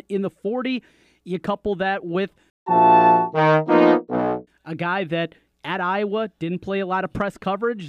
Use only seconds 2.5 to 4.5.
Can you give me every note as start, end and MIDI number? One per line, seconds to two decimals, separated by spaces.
2.68 3.24 34
2.68 3.24 53
2.68 3.24 66
2.68 3.24 76
2.68 3.24 81
3.34 3.57 51
3.68 3.94 53
3.68 3.94 58
3.68 3.94 59
3.68 3.94 63
4.10 4.34 35